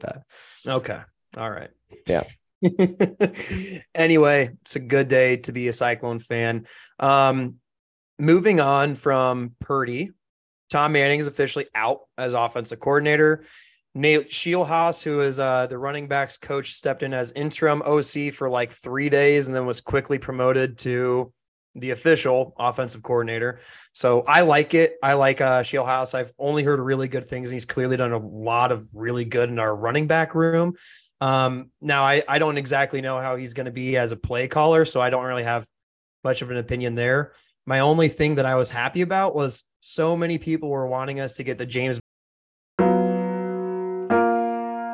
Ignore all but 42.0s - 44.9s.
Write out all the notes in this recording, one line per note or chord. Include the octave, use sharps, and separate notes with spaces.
F#3 B3 F4
A#3 F4 A#4